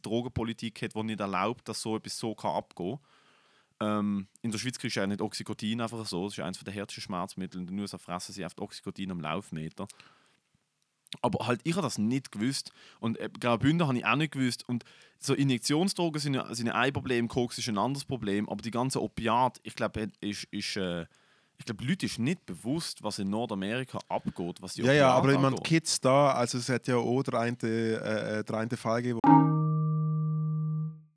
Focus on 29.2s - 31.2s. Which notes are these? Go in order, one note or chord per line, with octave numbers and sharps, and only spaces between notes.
D#3 C#4 D#4 D6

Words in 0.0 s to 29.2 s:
Drogenpolitik hat, die nicht erlaubt, dass so etwas so kann abgehen. Ähm, in der Schweiz kriegst du ja nicht Oxycontin einfach so. Das ist eines der härtesten Schmerzmittel. In den USA fressen sie oft Oxycontin am Laufmeter. Aber halt, ich habe das nicht gewusst. Und äh, Graubünden habe ich auch nicht gewusst. Und so Injektionsdrogen sind, sind ein Problem, Koks ist ein anderes Problem. Aber die ganze Opiat, ich glaube, ist, ist, äh, ich glaube, Leute ist nicht bewusst, was in Nordamerika abgeht, was die Ja, ja, aber ich meine. Kids da, also es hat ja auch der eine, äh, äh, der eine Fall gegeben,